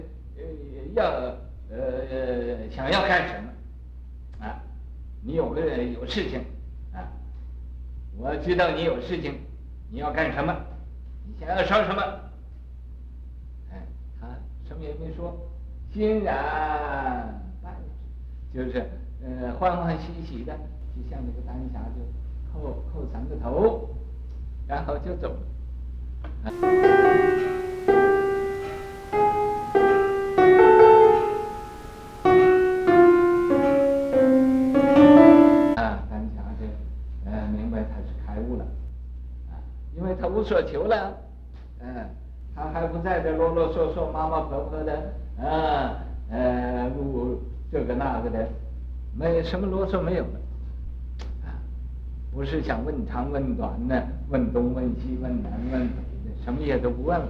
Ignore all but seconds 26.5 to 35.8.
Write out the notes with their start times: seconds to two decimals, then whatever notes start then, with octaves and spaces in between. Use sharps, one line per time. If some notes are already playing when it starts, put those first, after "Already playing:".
Already playing: F4
26.63 F#4
26.83 G4
27.05 F#4
27.88 G4
29.13 G#4
29.75 G4
30.38 F#4
30.59 A4
30.79 A4
31.00 G#4
32.25 F#4
32.87 F4
33.50 C#4
34.13 C4
34.74 C#4
34.96 D4
35.17 E4